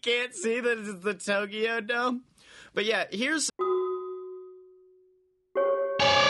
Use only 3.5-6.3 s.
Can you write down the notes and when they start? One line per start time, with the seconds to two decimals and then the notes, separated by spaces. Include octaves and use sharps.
3.59 F#4 D#6
5.55 G4 C#5
6.00 C#5 D5 G#5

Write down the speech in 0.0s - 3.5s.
can't see that it's the Tokyo Dome. But yeah, here's